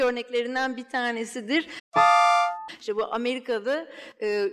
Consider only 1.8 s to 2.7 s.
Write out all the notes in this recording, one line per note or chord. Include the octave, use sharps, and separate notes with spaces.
F5 A5 D6 D#6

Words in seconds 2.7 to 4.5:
İşte bu Amerikalı e,